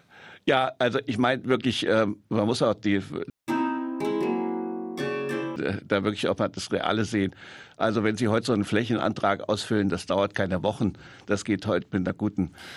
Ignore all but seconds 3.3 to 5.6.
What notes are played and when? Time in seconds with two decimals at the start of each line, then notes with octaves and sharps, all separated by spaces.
3.48 C4 D#4 E4
4.00 G#3 E4
4.20 F#3 A#3
4.97 C#3 D5 C#6
5.29 E4 C5 D5